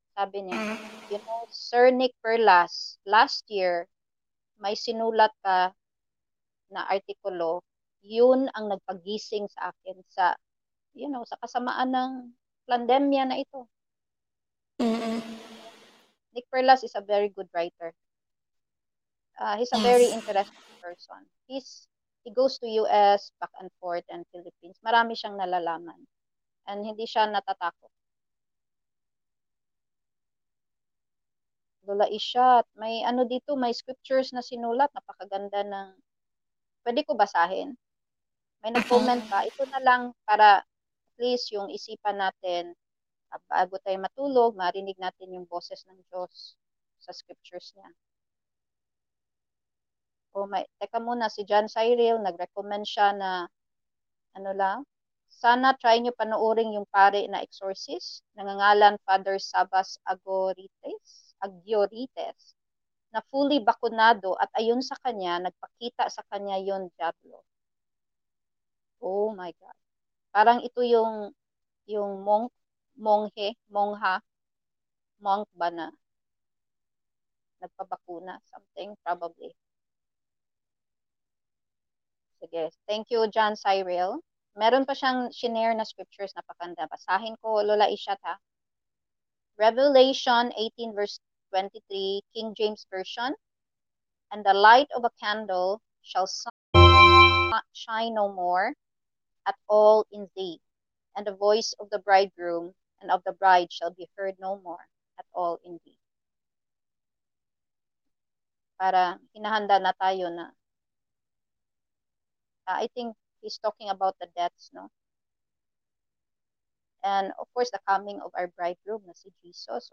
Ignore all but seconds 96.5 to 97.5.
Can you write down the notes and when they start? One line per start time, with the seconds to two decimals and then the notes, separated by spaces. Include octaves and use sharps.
96.74 F2 G5 C6 E6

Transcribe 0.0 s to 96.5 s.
Sabi niya, you know, Sir Nick Perlas, last year, may sinulat ka na artikulo, yun ang nagpagising sa akin sa, you know, sa kasamaan ng pandemya na ito. Nick Perlas is a very good writer. Uh, he's a very interesting person. He's he goes to US back and forth and Philippines. Marami siyang nalalaman. And hindi siya natatakot. Lola Ishat, may ano dito, may scriptures na sinulat, napakaganda ng Pwede ko basahin? May nag-comment pa. Ito na lang para at least yung isipan natin uh, bago tayo matulog, marinig natin yung boses ng Diyos sa scriptures niya. O may, teka muna, si John Cyril, nag-recommend siya na, ano lang, sana try nyo panoorin yung pare na exorcist, nangangalan Father Sabas Agorites, Agiorites, na fully bakunado at ayon sa kanya, nagpakita sa kanya yon Diablo. Oh my God. Parang ito yung, yung monk, monghe, mongha, monk ba na nagpabakuna, something, probably. Sige. Thank you, John Cyril. Meron pa siyang shinare na scriptures na. Basahin ko, Lola Ishat ha. Revelation 18 verse 23, King James Version. And the light of a candle shall